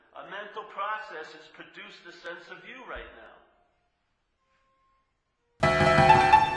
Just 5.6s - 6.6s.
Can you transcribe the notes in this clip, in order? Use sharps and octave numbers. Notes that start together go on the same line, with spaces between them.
D2 E5
D2
E5
D2 G5
A5
D2
G5
A5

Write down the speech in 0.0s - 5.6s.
A mental process has produced a sense of you right now.